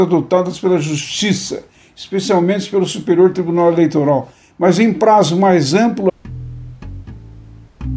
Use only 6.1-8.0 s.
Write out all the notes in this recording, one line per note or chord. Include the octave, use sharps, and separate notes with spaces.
E1
F#1
A1 D4
B1 C4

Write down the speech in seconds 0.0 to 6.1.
adotadas pela Justiça, especialmente pelo Superior Tribunal Eleitoral mas em prazo mais amplo,